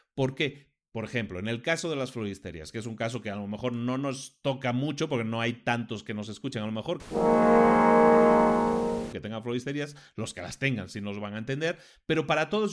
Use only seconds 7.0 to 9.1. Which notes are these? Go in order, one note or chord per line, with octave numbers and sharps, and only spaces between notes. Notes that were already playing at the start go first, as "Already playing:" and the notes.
D#3 F3 F#3 G#3 A#3